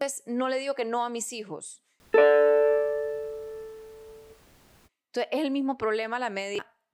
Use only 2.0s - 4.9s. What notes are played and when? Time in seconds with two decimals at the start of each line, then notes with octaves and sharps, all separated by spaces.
2.14 A4 D5